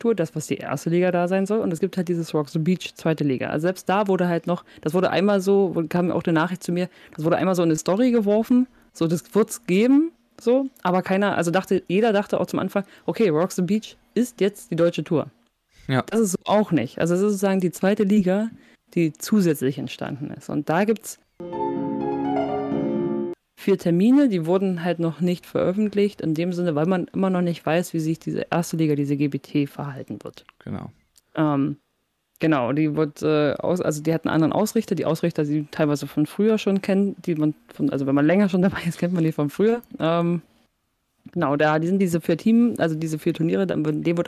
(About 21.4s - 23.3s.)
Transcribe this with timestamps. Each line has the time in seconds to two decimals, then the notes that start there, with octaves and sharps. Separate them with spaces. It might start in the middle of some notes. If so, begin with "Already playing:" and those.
Already playing: F3
21.52 C#3 A5
21.76 F3
22.00 C#3 G#5
22.12 G#5
22.24 G#3 F#5
22.36 F5
22.47 C#3 D5
22.72 F3
22.96 F3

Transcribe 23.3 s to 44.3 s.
vier Termine, die wurden halt noch nicht veröffentlicht, in dem Sinne, weil man immer noch nicht weiß, wie sich diese erste Liga, diese GBT, verhalten wird. Genau. Ähm, genau, die wird äh, aus, also die hat einen anderen Ausrichter, die Ausrichter, die teilweise von früher schon kennt, die man von, also wenn man länger schon dabei ist, kennt man die von früher. Ähm, genau, da die sind diese vier Teams, also diese vier Turniere, dann wird, dem wird